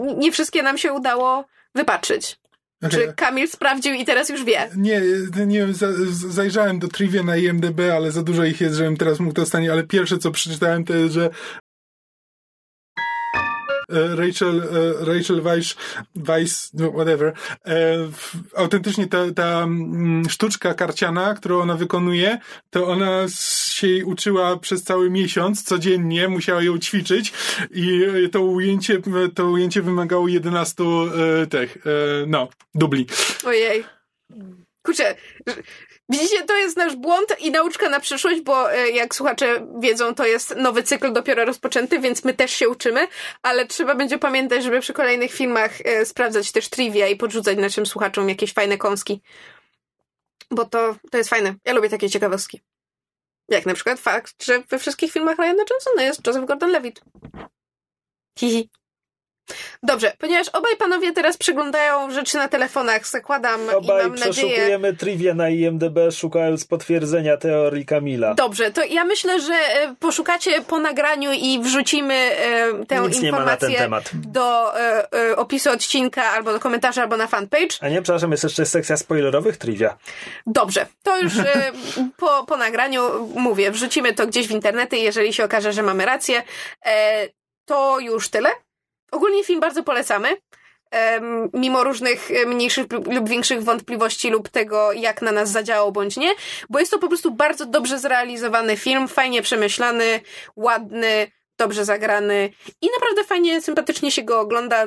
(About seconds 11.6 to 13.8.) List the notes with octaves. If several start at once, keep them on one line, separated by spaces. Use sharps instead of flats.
A#5 G#6 B6
D6 A6 D#7
C#5 F6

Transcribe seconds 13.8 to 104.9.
Rachel, e, Rachel Weisz, Weiss, no whatever, e, autentycznie ta, ta mm, sztuczka karciana, którą ona wykonuje, to ona się jej uczyła przez cały miesiąc, codziennie, musiała ją ćwiczyć i to ujęcie, to ujęcie wymagało 11 e, tych, no, dubli. Ojej. Kurczę, widzicie, to jest nasz błąd i nauczka na przyszłość, bo e, jak słuchacze wiedzą, to jest nowy cykl dopiero rozpoczęty, więc my też się uczymy, ale trzeba będzie pamiętać, żeby przy kolejnych filmach e, sprawdzać też trivia i podrzucać naszym słuchaczom jakieś fajne kąski. Bo to, to jest fajne. Ja lubię takie ciekawostki. Jak na przykład fakt, że we wszystkich filmach Ryana Johnsona jest Joseph Gordon-Levitt. Hihi. Dobrze, ponieważ obaj panowie teraz przeglądają rzeczy na telefonach, zakładam i Obaj mam nadzieję... przeszukujemy trivia na IMDB, szukając potwierdzenia teorii Kamila. Dobrze, to ja myślę, że e, poszukacie po nagraniu i wrzucimy e, tę Nic informację do e, e, opisu odcinka, albo do komentarza, albo na fanpage. A nie, przepraszam, jest jeszcze sekcja spoilerowych trivia. Dobrze, to już po, po nagraniu mówię, wrzucimy to gdzieś w internety, jeżeli się okaże, że mamy rację. To już tyle. Ogólnie film bardzo polecamy. Mimo różnych e, mniejszych lub- lub większych wątpliwości lub tego, jak na nas zadziałał bądź nie, bo jest to po prostu bardzo dobrze zrealizowany film, fajnie przemyślany, ładny, dobrze zagrany i naprawdę fajnie, sympatycznie się go ogląda.